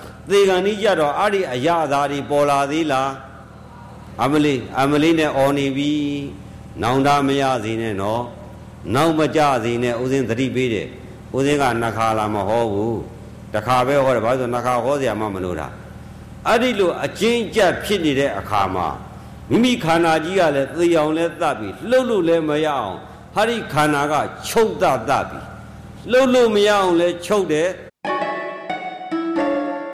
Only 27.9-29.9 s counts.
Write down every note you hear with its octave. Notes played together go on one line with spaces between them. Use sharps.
F#4 D5 G#5
E5
F#5
E4
D4 C#5 E5 F5